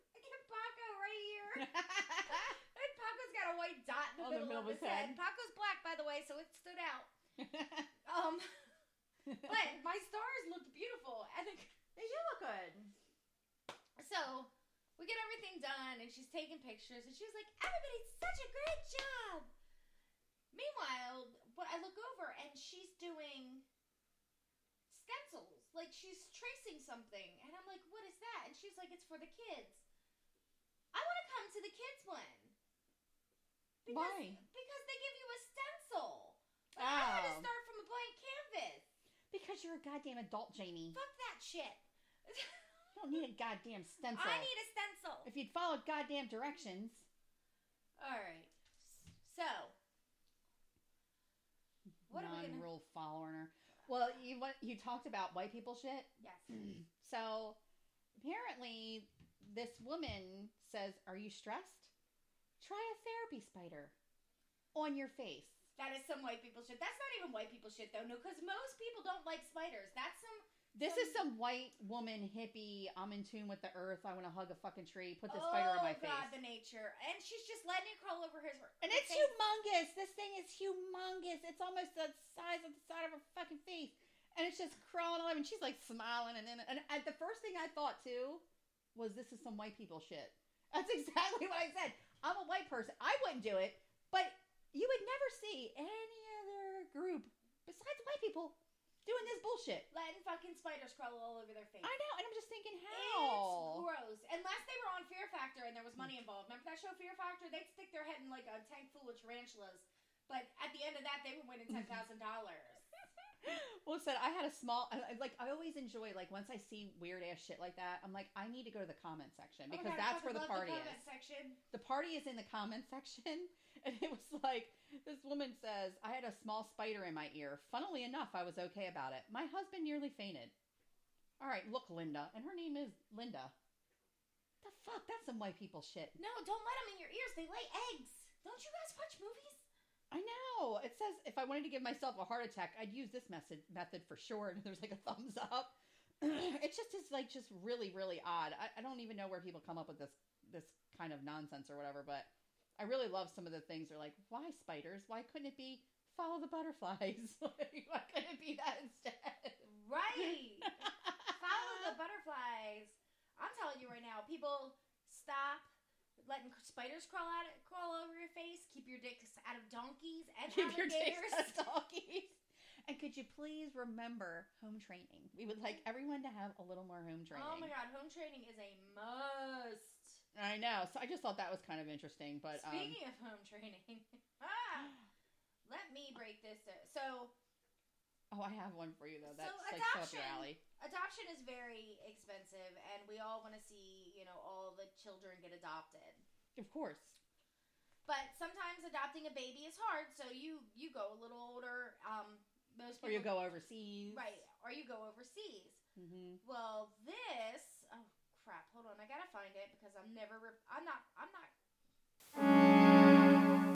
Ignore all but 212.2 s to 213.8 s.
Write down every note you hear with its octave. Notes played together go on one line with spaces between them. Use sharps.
F#3 G#3 C#4 D4